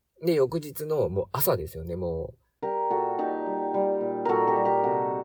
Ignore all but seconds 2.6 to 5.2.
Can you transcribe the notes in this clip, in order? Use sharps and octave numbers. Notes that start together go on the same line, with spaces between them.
G3 G4 A#4
A#2 F#4 A4
A#2 D#4 G4
G3
G3
A#2
A#2 F#4 A4 A#4
G4 A#4
G3
G4 A#4
C3 F#4 A4